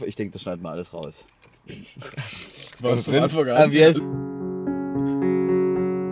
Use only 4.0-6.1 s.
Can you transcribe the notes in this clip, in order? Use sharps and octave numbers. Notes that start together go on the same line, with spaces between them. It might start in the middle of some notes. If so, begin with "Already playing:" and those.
Already playing: C#3 F#3
C#3
F#3
C#4
C#3
F#3
F#3
F#3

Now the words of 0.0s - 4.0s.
Ich denke, das schneiden wir alles raus. das drin? Ah, wie jetzt?